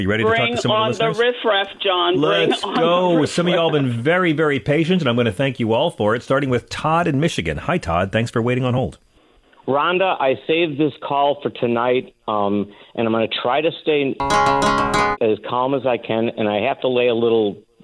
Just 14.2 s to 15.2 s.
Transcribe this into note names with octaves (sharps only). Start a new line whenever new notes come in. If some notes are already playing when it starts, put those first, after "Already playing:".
Already playing: C#3
G#3 C#4
C#3
G#3 C#4
B2
G#3 B3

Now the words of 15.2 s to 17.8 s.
as calm as I can, and I have to lay a little